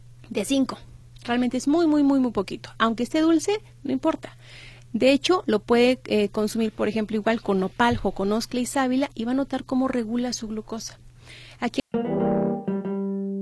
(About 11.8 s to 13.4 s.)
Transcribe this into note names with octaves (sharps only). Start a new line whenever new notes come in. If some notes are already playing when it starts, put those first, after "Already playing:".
A#3
E2 C#3 E3 G3 B3
A#3
G3
G3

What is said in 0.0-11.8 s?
5. Realmente es muy, muy, muy, muy poquito. Aunque esté dulce, no importa. De hecho, lo puede eh, consumir, por ejemplo, igual con nopal, joconoscle y sábila y va a notar cómo regula su glucosa. Aquí